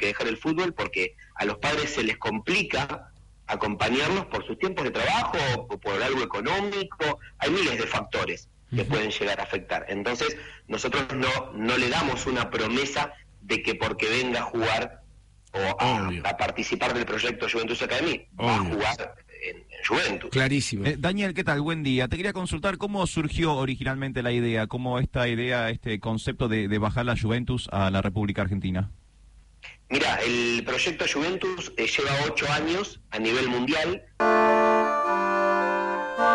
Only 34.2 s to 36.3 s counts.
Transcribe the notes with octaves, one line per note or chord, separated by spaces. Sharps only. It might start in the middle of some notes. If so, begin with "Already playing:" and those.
Already playing: A3 D4 F4
D5
G3 D4 F4
C5
A#3 D4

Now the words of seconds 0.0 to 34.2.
dejar el fútbol porque a los padres se les complica acompañarlos por sus tiempos de trabajo o por algo económico, hay miles de factores que pueden llegar a afectar. Entonces, nosotros no, no le damos una promesa de que porque venga a jugar o a, a participar del proyecto Juventus Academy, va a jugar en, en Juventus. Clarísimo. Eh, Daniel, ¿qué tal? Buen día. Te quería consultar cómo surgió originalmente la idea, cómo esta idea, este concepto de, de bajar la Juventus a la República Argentina. Mira, el proyecto Juventus eh, lleva ocho años a nivel mundial